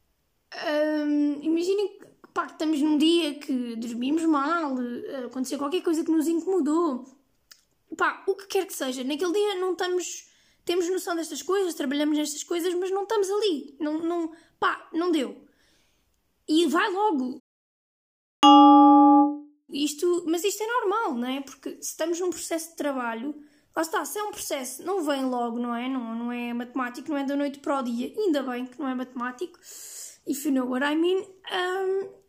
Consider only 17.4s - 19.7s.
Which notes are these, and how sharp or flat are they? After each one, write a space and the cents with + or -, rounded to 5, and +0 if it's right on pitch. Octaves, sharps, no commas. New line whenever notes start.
D4 +0 C#5 +45 G#5 +0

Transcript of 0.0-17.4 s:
um, imaginem pá, que estamos num dia que dormimos mal, eh, aconteceu qualquer coisa que nos incomodou, pá, o que quer que seja, naquele dia não estamos temos noção destas coisas, trabalhamos nestas coisas, mas não estamos ali. Não, não, pá, não deu. E vai logo.